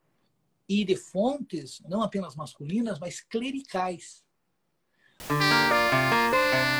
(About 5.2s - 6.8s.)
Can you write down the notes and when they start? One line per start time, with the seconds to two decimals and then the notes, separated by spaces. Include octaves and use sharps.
5.30 D3
5.41 G4
5.51 A#3
5.71 F4 D5
5.92 C3
6.12 A#3
6.32 D4 C5
6.52 C3